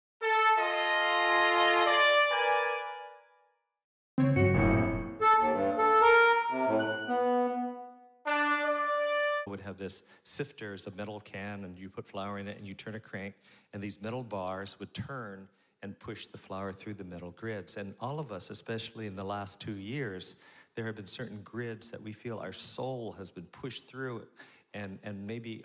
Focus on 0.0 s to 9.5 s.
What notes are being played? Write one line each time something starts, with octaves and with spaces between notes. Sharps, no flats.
A4
F4 A4 D#5 G#5 C6
D5
A#4 B4 D5 G#5
C#3 C4 C#5
G2 F#3 F#4 C#7
E1 A#1 F2 A2
A4
D#2
G2
A4
A#4
C3
A2
F#6
B3
D4
D5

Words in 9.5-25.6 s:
would have this sifter as a metal can, and you put flour in it, and you turn a crank, and these metal bars would turn and push the flour through the metal grids. And all of us, especially in the last two years, there have been certain grids that we feel our soul has been pushed through, and, and maybe